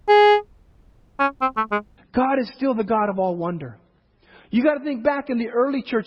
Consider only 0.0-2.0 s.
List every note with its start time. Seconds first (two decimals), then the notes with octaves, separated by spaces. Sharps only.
0.08 G#4
1.20 C#4
1.41 C4
1.57 A3
1.72 G#3